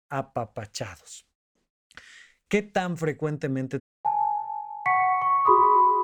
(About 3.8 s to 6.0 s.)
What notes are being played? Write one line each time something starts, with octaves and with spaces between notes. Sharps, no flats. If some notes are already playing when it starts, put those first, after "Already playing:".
G#5 A5
F#5 C#6 B6 C#7
C#6
F#4 G#4 B5 C6 D#6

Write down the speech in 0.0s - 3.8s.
apapachados. ¿Qué tan frecuentemente